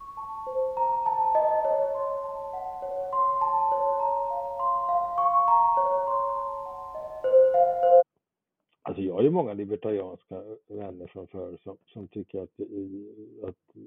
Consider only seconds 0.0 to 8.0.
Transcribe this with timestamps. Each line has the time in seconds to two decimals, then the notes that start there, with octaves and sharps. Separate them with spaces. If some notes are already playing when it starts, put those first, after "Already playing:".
Already playing: C#6
0.17 A5
0.47 C5
0.77 A#5
1.06 A5
1.35 D#5
1.65 C#5
1.95 C6
2.24 A5
2.53 F#5
2.82 C#5
3.13 C6
3.41 A5
3.72 C#5
4.00 A#5
4.31 F5
4.59 C6
4.89 F5
5.18 C#6
5.48 A#5
5.77 C#5
6.07 C6
6.36 A5
6.66 F#5
6.95 D#5
7.24 C5
7.54 F5
7.83 C5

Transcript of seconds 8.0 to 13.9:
Alltså jag har ju många libertarianska vänner från förr som, som tycker att, eh, att